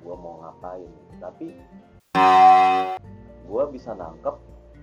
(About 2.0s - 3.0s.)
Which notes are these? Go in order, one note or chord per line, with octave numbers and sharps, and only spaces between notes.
F#2